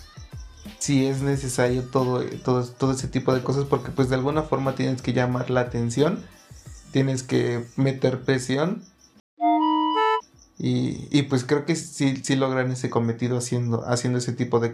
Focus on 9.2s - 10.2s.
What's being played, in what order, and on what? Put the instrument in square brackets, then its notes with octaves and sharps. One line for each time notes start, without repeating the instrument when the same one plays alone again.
[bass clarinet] D#4 [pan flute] F5
[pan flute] B5
[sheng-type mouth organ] A4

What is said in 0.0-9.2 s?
sí es necesario todo, todo, todo ese tipo de cosas porque pues de alguna forma tienes que llamar la atención, tienes que meter presión